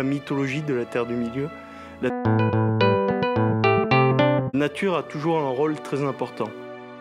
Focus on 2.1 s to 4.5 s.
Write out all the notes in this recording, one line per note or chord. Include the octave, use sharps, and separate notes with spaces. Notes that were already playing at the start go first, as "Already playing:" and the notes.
Already playing: B3
A2
B4
A2
G3 B4
B3
B4
A2
A3 G4
C3 G4
C4 D4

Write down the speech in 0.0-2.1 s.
mythologie de la Terre du Milieu, la